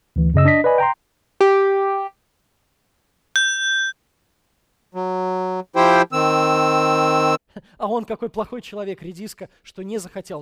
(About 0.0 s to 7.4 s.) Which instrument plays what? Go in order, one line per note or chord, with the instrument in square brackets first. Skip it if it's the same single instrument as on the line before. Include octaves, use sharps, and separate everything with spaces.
[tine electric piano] D2 E3
F#2 C#3 D#5 E6
D4 D#5 B6
B4 D5 D#5 G#5 B5
G5 A#5 C6
[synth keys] G4
[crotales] G6
[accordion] F#3
F3 E4 G4 C5 G5
D#3 C4 E6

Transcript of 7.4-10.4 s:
А он какой плохой человек, редиска, что не захотел.